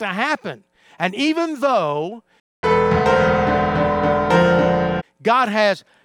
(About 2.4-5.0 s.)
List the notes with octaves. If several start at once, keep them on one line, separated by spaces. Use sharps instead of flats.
E1 A4 B4
D2
A#4 C5
E1
D3
D3
D3
F3 A#4 C5
D3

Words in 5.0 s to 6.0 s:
God has